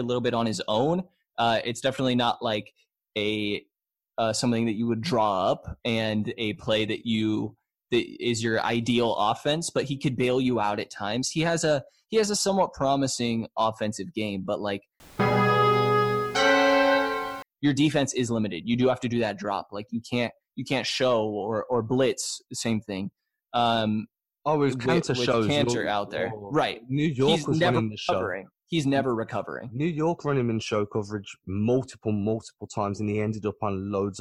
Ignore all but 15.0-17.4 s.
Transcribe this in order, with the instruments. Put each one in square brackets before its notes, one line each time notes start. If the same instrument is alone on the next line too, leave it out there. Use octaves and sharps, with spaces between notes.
[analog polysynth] B2 G3 B3 [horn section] G#4
[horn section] C#4 A4 C5 [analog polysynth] F#5 G5 B6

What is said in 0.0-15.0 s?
little bit on his own. Uh, it's definitely not like a uh, something that you would draw up and a play that you is your ideal offense, but he could bail you out at times. He has a he has a somewhat promising offensive game, but like